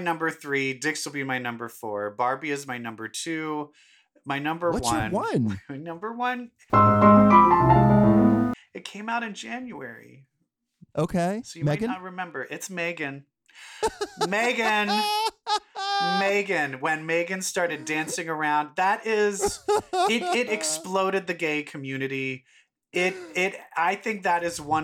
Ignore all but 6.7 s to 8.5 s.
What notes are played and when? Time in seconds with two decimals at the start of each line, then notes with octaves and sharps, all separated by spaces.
6.73 G#2 C6 E6
6.87 G#2
7.01 G#3 C6 E6
7.16 C4
7.30 F3 B5 D6
7.45 F3
7.51 A5 C6
7.60 C2
7.69 F5 A5
7.75 G#3
7.90 G#3
8.03 A2
8.18 B3
8.33 B3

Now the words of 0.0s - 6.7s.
number three. Dicks will be my number four. Barbie is my number two. My number What's one. your one? My number one.